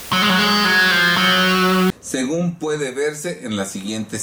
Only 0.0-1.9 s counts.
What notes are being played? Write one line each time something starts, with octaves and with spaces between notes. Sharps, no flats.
F#3
G#3
F#3
G#3
F#3
F3
F#3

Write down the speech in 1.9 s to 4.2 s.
según puede verse en las siguientes